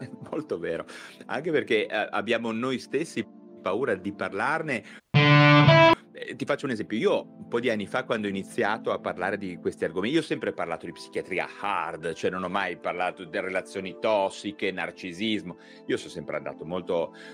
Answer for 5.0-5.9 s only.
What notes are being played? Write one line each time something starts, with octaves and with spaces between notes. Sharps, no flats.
D3
E4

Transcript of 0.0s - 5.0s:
me. Molto vero, anche perché eh, abbiamo noi stessi paura di parlarne.